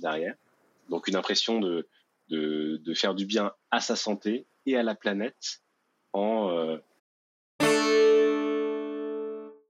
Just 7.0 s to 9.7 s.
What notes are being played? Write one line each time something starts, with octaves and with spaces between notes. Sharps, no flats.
A3 D4